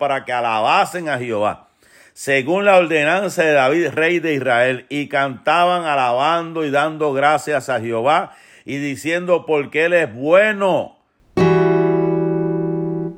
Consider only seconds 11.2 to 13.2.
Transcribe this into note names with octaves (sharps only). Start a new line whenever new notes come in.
E3 G3 F#4